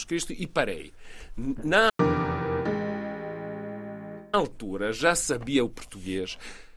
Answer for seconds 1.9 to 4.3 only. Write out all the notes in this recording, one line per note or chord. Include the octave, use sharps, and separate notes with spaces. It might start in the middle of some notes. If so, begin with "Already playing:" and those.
F1 E2 D3 A#4 D6
A1 G#3